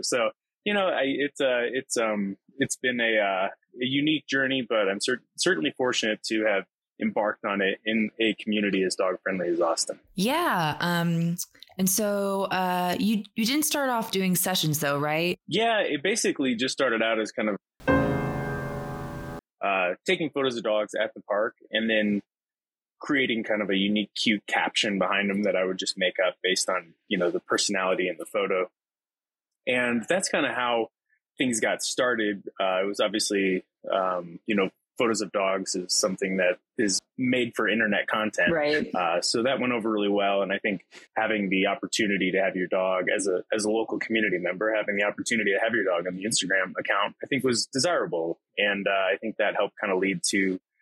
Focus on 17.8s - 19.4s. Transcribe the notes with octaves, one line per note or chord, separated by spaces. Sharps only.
F1 E2 C#3 C5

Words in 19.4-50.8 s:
uh, taking photos of dogs at the park, and then creating kind of a unique, cute caption behind them that I would just make up based on, you know, the personality in the photo. And that's kind of how things got started. Uh, it was obviously, um, you know, photos of dogs is something that is made for internet content. Right. Uh, so that went over really well. And I think having the opportunity to have your dog as a, as a local community member, having the opportunity to have your dog on the Instagram account, I think was desirable. And, uh, I think that helped kind of lead to,